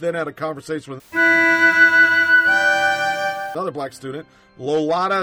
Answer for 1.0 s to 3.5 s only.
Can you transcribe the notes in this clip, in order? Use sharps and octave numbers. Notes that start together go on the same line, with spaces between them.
E4 F#6
D5 G5